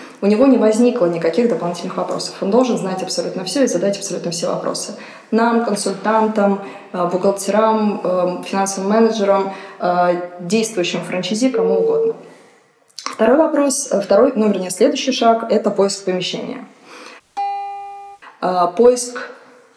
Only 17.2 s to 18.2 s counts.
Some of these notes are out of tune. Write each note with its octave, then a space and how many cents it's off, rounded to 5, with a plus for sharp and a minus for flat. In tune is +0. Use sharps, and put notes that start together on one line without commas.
G4 +40